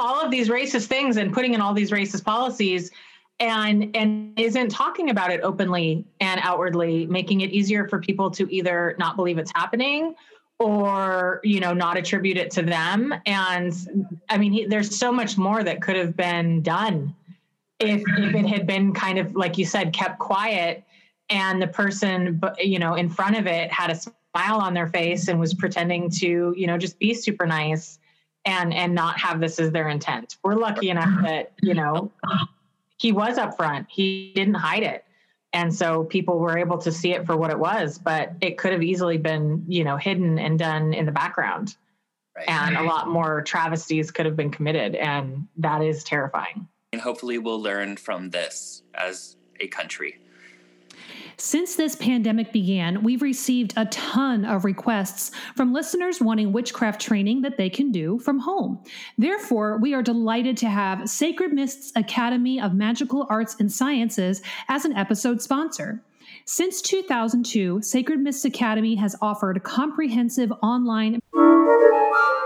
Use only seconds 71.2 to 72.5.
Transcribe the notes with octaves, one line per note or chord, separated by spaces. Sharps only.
D4 E4 A#4 C#6
A#4 D5
A4 C#5 D5
G#5 A5
D6 E6 F6
C5